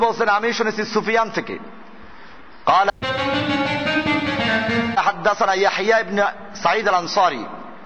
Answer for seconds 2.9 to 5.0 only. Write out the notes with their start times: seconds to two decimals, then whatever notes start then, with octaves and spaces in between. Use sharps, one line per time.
3.03 C4
3.18 C#4
3.34 D4
3.49 C#4
3.66 D4
3.86 D#4
4.06 D4
4.27 C#4
4.39 A#3
4.48 A3
4.69 A#3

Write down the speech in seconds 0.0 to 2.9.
বলছেন আমি শুনেছি সুফিয়ান থেকে قال